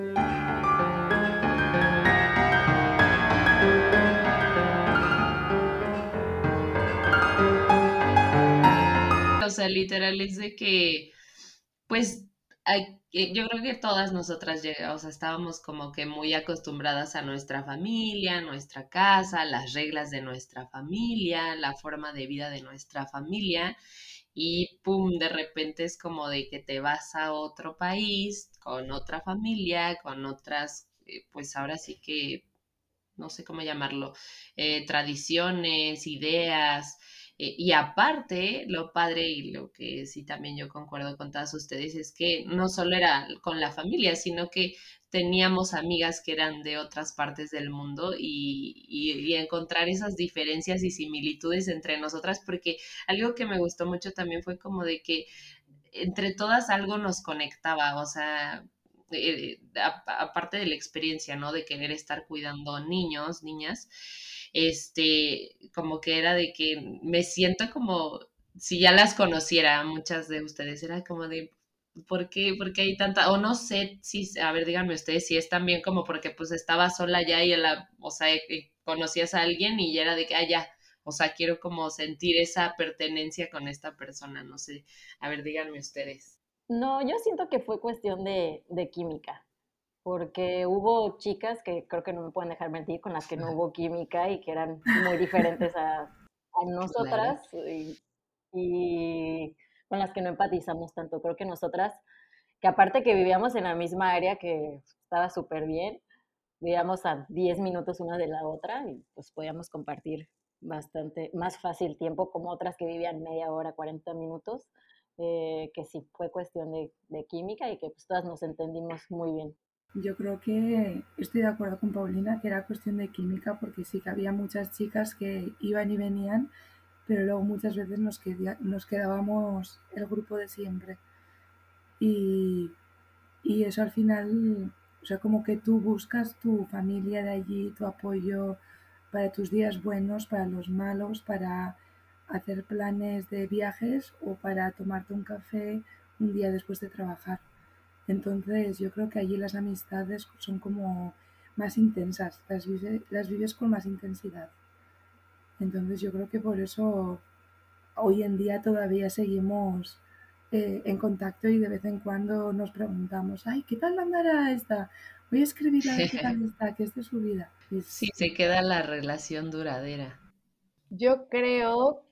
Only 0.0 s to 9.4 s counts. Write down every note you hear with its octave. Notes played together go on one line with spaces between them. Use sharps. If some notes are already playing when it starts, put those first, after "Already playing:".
Already playing: G3
D2 G5
D2
D6
F3
G#3 G#6
D2
G6
F3
G#6
C2 A#6
C2
G6
D#3
A#1 G#6
A#1
G#6
G3
G#3 G#6
C2
G6
F3
D2 G6
F6
D#6
F6
D2
G3
G#3
F1
D#3
G#1
G#1 G6
F6
D#6
G3
G3 G#5
G1
G#5
D3
F2 A#5
F2
D#6